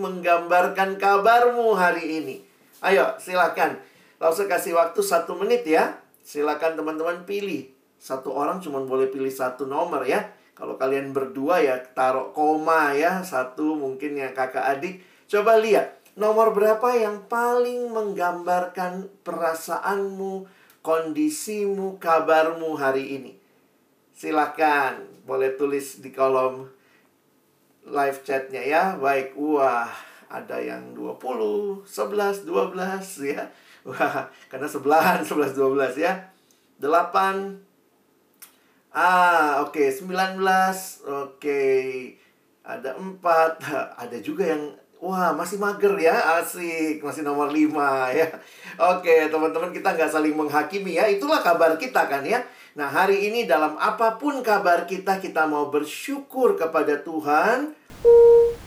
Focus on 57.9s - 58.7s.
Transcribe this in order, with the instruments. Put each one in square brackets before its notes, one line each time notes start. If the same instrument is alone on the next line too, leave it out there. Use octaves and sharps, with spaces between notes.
[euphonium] A#4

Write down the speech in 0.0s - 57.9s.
menggambarkan kabarmu hari ini. Ayo, silakan. Langsung kasih waktu satu menit ya. Silakan teman-teman pilih. Satu orang cuma boleh pilih satu nomor ya. Kalau kalian berdua ya taruh koma ya, satu mungkin yang kakak adik. Coba lihat nomor berapa yang paling menggambarkan perasaanmu, kondisimu, kabarmu hari ini. Silakan, boleh tulis di kolom live chatnya ya. Baik, wah ada yang 20, 11, 12 ya. Wah, karena sebelahan 11, 12 ya. 8, Ah, oke, okay. 19. Oke. Okay. Ada 4. Ada juga yang Wah, masih mager ya. Asik. Masih nomor 5 ya. Oke, teman-teman kita nggak saling menghakimi ya. Itulah kabar kita kan ya. Nah, hari ini dalam apa pun kabar kita, kita mau bersyukur kepada Tuhan.